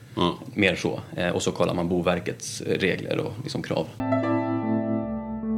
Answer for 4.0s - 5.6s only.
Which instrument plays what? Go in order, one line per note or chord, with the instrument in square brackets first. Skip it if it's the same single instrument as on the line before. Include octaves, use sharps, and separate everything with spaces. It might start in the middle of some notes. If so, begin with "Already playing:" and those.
Already playing: [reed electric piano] A2 C4 [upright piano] D5 E5 G5 A5
[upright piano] E5
[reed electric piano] E4 [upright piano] D5
[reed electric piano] A3
C2
A3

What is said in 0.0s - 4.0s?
Ja. Mer så. Eh, och så kollar man Boverkets regler och liksom krav.